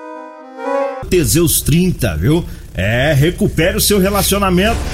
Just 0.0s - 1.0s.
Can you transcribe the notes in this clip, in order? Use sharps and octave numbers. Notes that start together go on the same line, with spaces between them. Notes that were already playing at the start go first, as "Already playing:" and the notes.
Already playing: D#4 B4
C4
C4
A#4
C#4 B4
C#5
C5